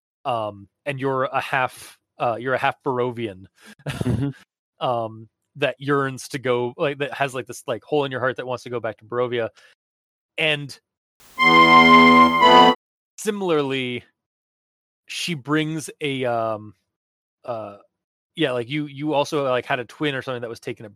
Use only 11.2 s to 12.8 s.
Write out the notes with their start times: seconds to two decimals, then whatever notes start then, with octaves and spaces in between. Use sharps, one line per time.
11.39 E2 C6
12.41 F2 A3 B3 B5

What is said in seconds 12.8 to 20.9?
similarly she brings a um uh yeah like you you also like had a twin or something that was taken at